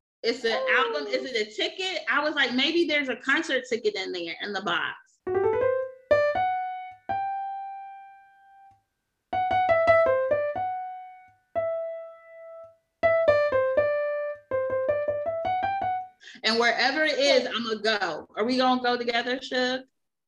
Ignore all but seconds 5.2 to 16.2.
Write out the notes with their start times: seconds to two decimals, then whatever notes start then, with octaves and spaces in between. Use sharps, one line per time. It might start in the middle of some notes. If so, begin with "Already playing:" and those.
5.27 F#4
5.34 G4
5.43 A4
5.53 B4
5.61 C5
6.11 D5
6.35 F#5
7.09 G5
9.33 F#5
9.51 F#5
9.69 E5
9.87 E5
10.06 C5
10.31 D5
10.56 F#5
11.56 E5
13.03 E5
13.28 D5
13.52 C5
13.77 D5
14.51 C5
14.70 C5
14.89 D5
15.08 D5
15.26 E5
15.45 F#5
15.63 G5
15.82 F#5